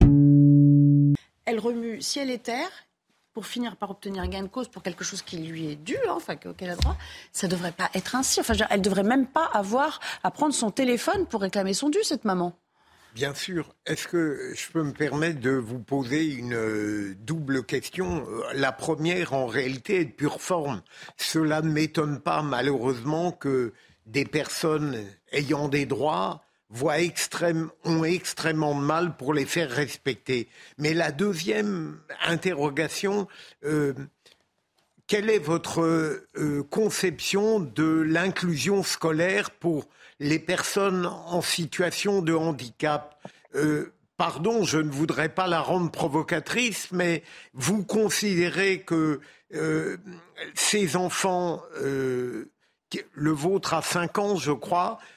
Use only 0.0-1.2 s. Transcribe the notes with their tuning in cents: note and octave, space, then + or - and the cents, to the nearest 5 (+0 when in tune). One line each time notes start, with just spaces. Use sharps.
D3 -40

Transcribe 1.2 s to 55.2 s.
elle remue ciel et terre pour finir par obtenir gain de cause pour quelque chose qui lui est dû, hein, enfin auquel a droit. Ça devrait pas être ainsi. Enfin, elle devrait même pas avoir à prendre son téléphone pour réclamer son dû, cette maman. Bien sûr. Est-ce que je peux me permettre de vous poser une euh, double question? Euh, La première, en réalité, est de pure forme. Cela ne m'étonne pas, malheureusement, que des personnes ayant des droits voient ont extrêmement mal pour les faire respecter. Mais la deuxième interrogation, euh, quelle est votre euh, conception de l'inclusion scolaire pour les personnes en situation de handicap? Euh, Pardon, je ne voudrais pas la rendre provocatrice, mais vous considérez que ces enfants le vôtre à 5 ans, je crois,